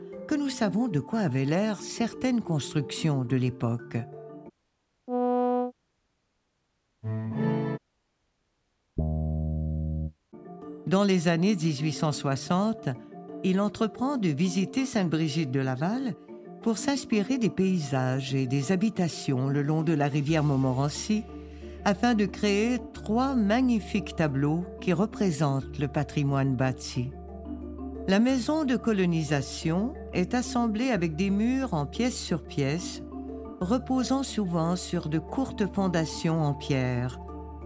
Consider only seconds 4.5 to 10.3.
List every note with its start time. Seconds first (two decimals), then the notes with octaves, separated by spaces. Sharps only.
5.09 B3
7.04 A2 A3
7.35 C#3 E3 G3 A3 A4
8.98 D#2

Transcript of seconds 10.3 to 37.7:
Dans les années 1860, il entreprend de visiter Sainte-Brigitte de Laval pour s'inspirer des paysages et des habitations le long de la rivière Montmorency afin de créer trois magnifiques tableaux qui représentent le patrimoine bâti. La maison de colonisation est assemblée avec des murs en pièces sur pièces, reposant souvent sur de courtes fondations en pierre.